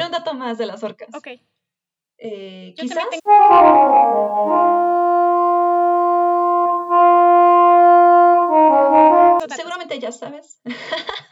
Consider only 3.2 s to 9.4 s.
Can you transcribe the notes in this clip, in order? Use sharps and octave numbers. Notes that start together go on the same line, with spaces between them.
G#4
G4
F4
D#4
C#4
C4
A#3
G#3
G#3
D#4
F4
F4
D#4
C#4
D#4
F4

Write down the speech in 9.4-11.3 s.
seguramente ya sabes.